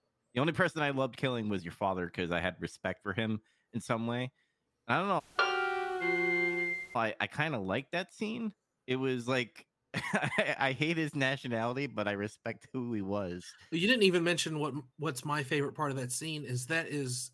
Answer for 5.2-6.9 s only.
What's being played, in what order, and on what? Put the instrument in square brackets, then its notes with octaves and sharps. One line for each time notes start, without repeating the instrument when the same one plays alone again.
[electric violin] F#4 [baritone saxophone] G4 [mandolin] F6
[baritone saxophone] F3 [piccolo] C7